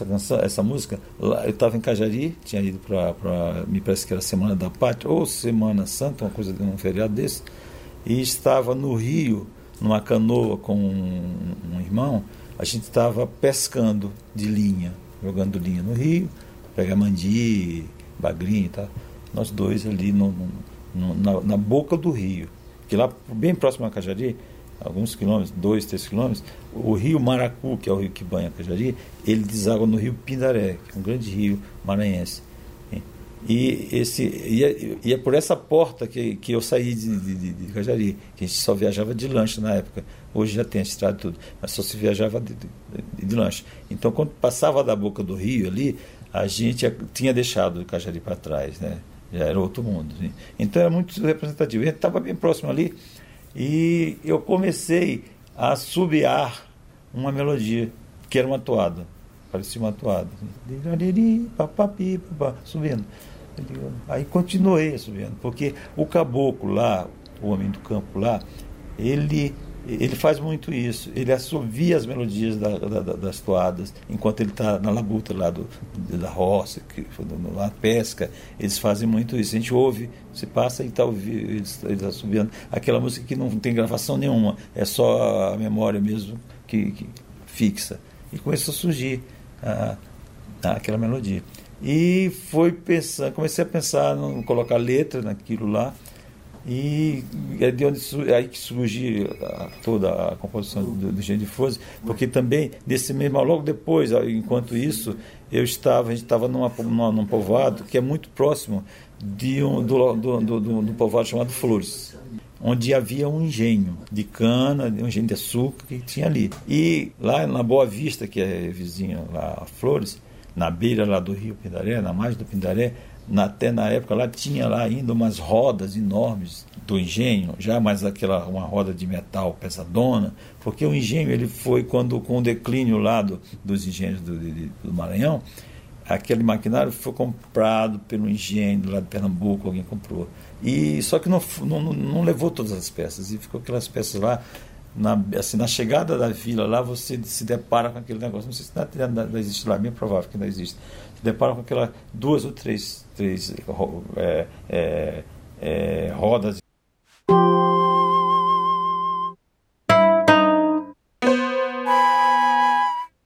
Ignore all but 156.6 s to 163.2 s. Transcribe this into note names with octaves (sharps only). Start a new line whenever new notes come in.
F3 G4 C6
E4
D#4
B3 C5
G#5 B5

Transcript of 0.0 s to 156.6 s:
canção, essa música, lá, eu estava em Cajari, tinha ido para, me parece que era Semana da Pátria, ou Semana Santa, uma coisa de um feriado desse, e estava no Rio, numa canoa com um, um irmão, a gente estava pescando de linha, jogando linha no rio, pega mandi, bagrinho e tal, nós dois ali no, no, na, na boca do rio, que lá bem próximo a Cajari, alguns quilômetros, dois, três quilômetros, o rio Maracu, que é o rio que banha Cajari, ele deságua no rio Pindaré, que é um grande rio maranhense. E, esse, e, é, e é por essa porta que, que eu saí de, de, de, Cajari, que a gente só viajava de lanche na época. Hoje já tem a estrada e tudo, mas só se viajava de, de, de lanche. Então, quando passava da boca do rio ali, a gente tinha deixado o Cajari para trás, né? Já era outro mundo. Assim. Então, era muito representativo. A gente estava bem próximo ali, e eu comecei a subiar uma melodia, que era uma toada, parecia uma toada. Subindo. Aí continuei subindo, porque o caboclo lá, o homem do campo lá, ele ele faz muito isso. Ele assovia as melodias da, da, das toadas enquanto ele está na labuta lá do, da roça, que, na pesca. Eles fazem muito isso. A gente ouve, você passa e está eles, eles assoviando. Aquela música que não tem gravação nenhuma, é só a memória mesmo que, que fixa. E começou a surgir a, a, aquela melodia. E foi pensando, comecei a pensar em colocar letra naquilo lá e é de onde é aí que surge a, toda a composição do, do Gênio de Foz, porque também nesse mesmo logo depois, enquanto isso, eu estava, a gente estava numa, numa, num povoado que é muito próximo de um, do, do, do, do povoado chamado Flores, onde havia um engenho de cana, um engenho de açúcar que tinha ali. E lá na Boa Vista, que é vizinha lá a Flores, na beira lá do rio Pindaré, na margem do Pindaré, na, até na época lá tinha lá ainda umas rodas enormes do engenho, já mais aquela uma roda de metal pesadona, porque o engenho ele foi quando com o declínio lá do, dos engenhos do, de, do Maranhão, aquele maquinário foi comprado pelo engenho lá de Pernambuco, alguém comprou. E só que não, não, não levou todas as peças e ficou aquelas peças lá na, assim, na chegada da vila lá você se depara com aquele negócio. Não sei se ainda, ainda existe lá bem provável que ainda existe se depara com aquelas duas ou três, três é, é, é, rodas